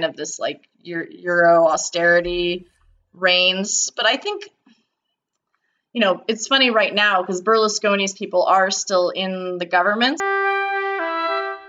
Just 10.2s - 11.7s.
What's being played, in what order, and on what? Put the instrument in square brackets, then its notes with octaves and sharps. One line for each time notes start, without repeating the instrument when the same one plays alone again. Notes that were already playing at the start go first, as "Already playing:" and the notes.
Already playing: [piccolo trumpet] G4
[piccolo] G5
[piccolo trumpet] G4
[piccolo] G5
[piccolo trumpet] E4 [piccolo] E5
[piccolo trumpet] G4